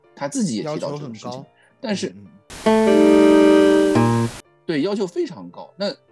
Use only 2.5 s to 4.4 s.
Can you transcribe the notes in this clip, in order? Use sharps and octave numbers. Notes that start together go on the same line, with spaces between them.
A3
G3 D#4
A#2